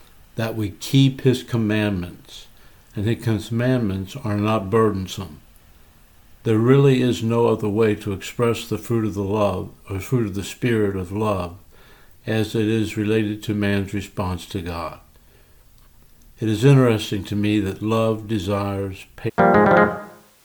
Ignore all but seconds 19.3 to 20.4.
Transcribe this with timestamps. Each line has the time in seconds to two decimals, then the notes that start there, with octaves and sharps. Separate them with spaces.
19.38 F3 G3 A#3
19.54 G#2 G#3
19.66 G3
19.71 F3
19.77 G#3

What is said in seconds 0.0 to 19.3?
that we keep his commandments, and his commandments are not burdensome." There really is no other way to express the fruit of the love, or fruit of the spirit of love, as it is related to man's response to God. It is interesting to me that love desires